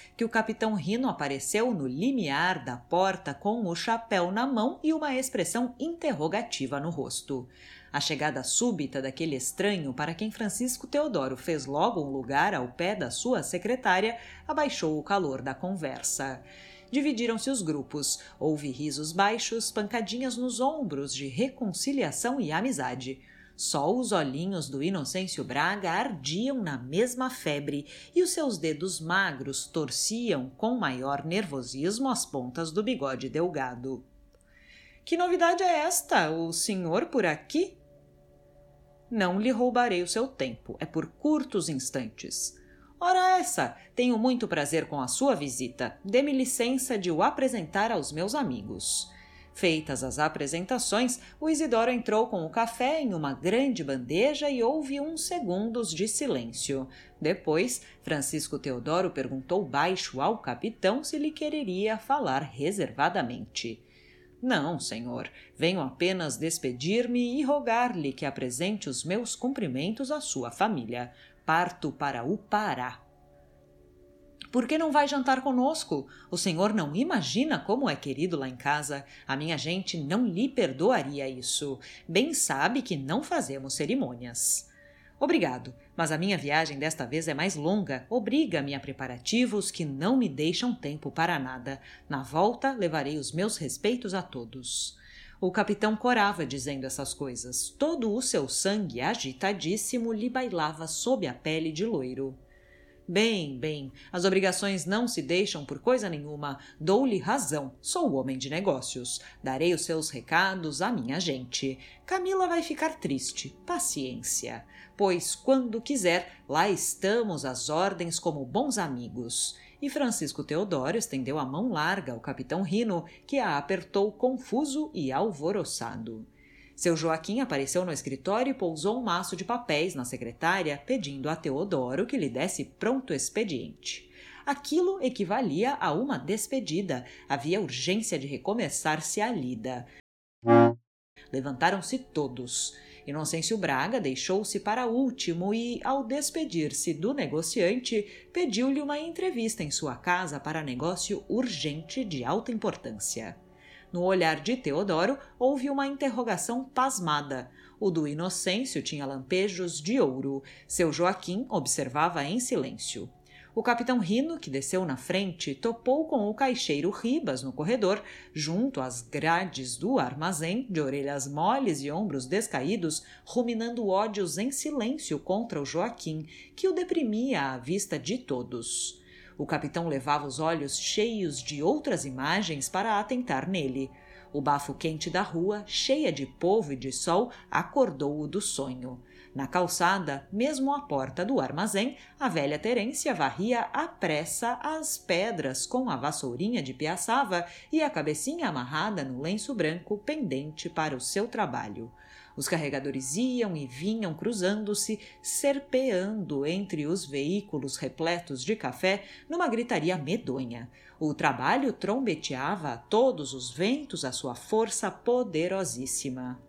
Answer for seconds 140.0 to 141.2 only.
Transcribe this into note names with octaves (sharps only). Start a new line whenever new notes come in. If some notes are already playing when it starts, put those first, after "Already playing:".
A#2 A#3 C#4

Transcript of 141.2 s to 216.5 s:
Levantaram-se todos. Inocêncio Braga deixou-se para último e, ao despedir-se do negociante, pediu-lhe uma entrevista em sua casa para negócio urgente de alta importância. No olhar de Teodoro houve uma interrogação pasmada. O do Inocêncio tinha lampejos de ouro. Seu Joaquim observava em silêncio. O capitão Rino, que desceu na frente, topou com o caixeiro Ribas no corredor, junto às grades do armazém, de orelhas moles e ombros descaídos, ruminando ódios em silêncio contra o Joaquim, que o deprimia à vista de todos. O capitão levava os olhos cheios de outras imagens para atentar nele. O bafo quente da rua, cheia de povo e de sol, acordou-o do sonho. Na calçada, mesmo à porta do armazém, a velha Terência varria à pressa as pedras com a vassourinha de piaçava e a cabecinha amarrada no lenço branco pendente para o seu trabalho. Os carregadores iam e vinham cruzando-se, serpeando entre os veículos repletos de café numa gritaria medonha. O trabalho trombeteava a todos os ventos a sua força poderosíssima.